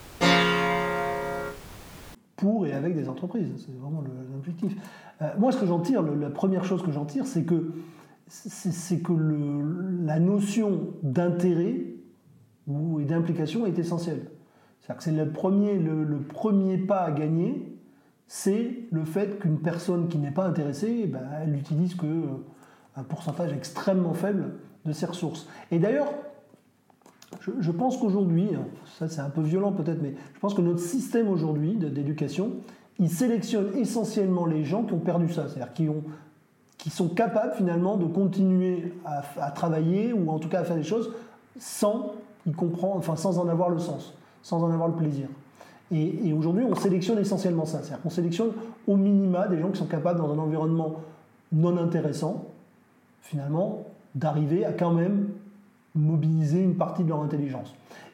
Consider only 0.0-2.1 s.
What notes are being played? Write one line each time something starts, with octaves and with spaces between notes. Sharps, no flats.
C#3 F3 A#3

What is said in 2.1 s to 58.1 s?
pour et avec des entreprises, c'est vraiment l'objectif. Euh, moi, ce que j'en tire, la première chose que j'en tire, c'est que, c'est que la notion d'intérêt et d'implication est essentielle. C'est-à-dire que c'est le premier, le premier pas à gagner c'est le fait qu'une personne qui n'est pas intéressée, ben, elle n'utilise que euh, un pourcentage extrêmement faible de ses ressources. Et d'ailleurs, je, pense qu'aujourd'hui, hein, ça c'est un peu violent peut-être, mais je pense que notre système aujourd'hui d'éducation, il sélectionne essentiellement les gens qui ont perdu ça, c'est-à-dire qui, qui sont capables finalement de continuer à, travailler ou en tout cas à faire des choses sans y comprendre, enfin sans en avoir le sens, sans en avoir le plaisir. Et, aujourd'hui, on sélectionne essentiellement ça. C'est-à-dire qu'on sélectionne au minima des gens qui sont capables, dans un environnement non intéressant, finalement, d'arriver à quand même mobiliser une partie de leur intelligence.